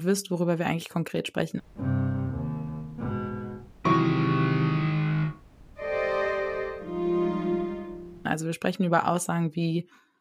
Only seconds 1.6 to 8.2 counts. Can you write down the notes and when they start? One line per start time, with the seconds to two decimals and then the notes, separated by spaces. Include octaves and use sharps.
1.76 G2 C3
2.31 D#2
2.98 G#2 B2
3.85 C3 D#3 E3 F#3 G#3 E4 C#6
5.78 G4 A4 C5 D5 D#5
6.77 F3 G3 G#3 D#4 F4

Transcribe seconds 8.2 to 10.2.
Also wir sprechen über Aussagen wie